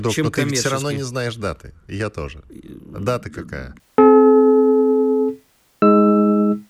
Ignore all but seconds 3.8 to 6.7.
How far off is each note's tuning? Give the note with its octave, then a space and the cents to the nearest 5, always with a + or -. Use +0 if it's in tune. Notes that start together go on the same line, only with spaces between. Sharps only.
C4 +0 A4 -45
G#3 +0 D#4 +30 E6 +10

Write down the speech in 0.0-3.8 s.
друг, чем но ты все равно не знаешь даты. я тоже. Дата какая?